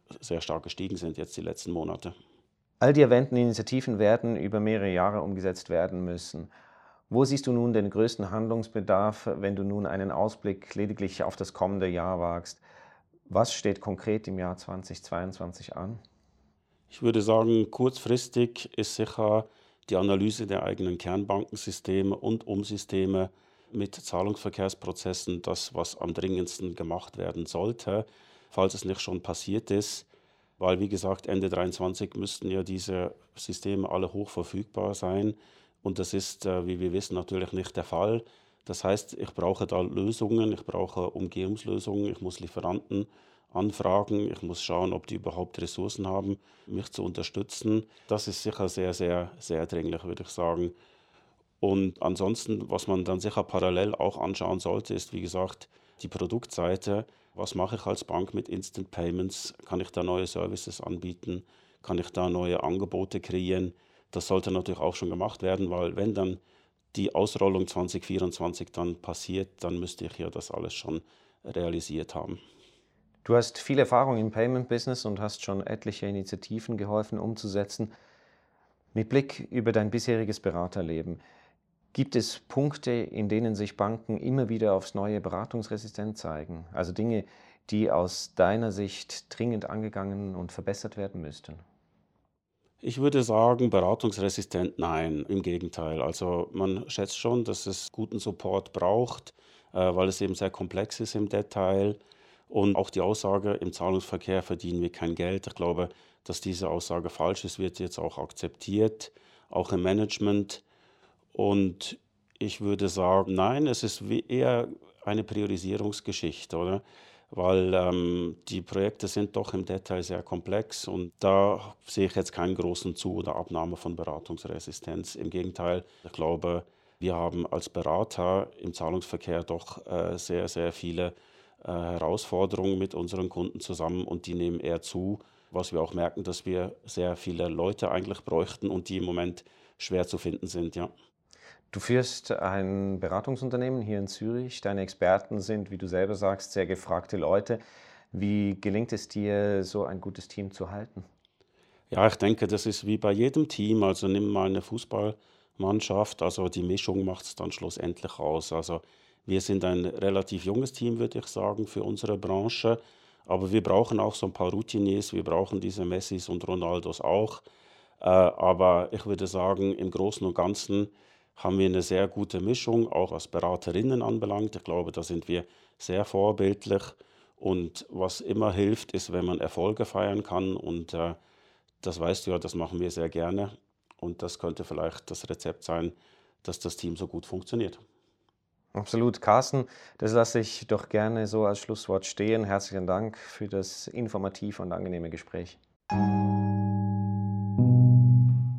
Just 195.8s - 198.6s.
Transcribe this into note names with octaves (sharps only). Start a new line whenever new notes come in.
G#2 G3 G#5
B2